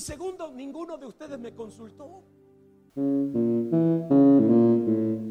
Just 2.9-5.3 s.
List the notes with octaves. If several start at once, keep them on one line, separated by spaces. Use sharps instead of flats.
C#3
A#2
E3
C#3
A2
A#2
A2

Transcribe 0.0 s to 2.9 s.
segundo, ninguno de ustedes me consultó.